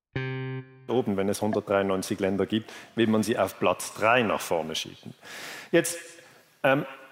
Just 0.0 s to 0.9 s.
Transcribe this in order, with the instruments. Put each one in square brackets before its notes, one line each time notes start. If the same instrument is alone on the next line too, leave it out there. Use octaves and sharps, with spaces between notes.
[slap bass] C3